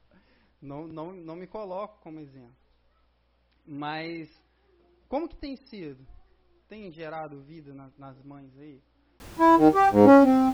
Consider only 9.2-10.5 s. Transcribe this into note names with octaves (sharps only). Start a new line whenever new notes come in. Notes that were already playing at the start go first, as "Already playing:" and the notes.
E4
D#3
G4
G#2
C#4
C4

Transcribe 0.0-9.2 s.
Não, não, não me coloco como exemplo. Mas, como que tem sido? Tem gerado vida nas, nas mães aí?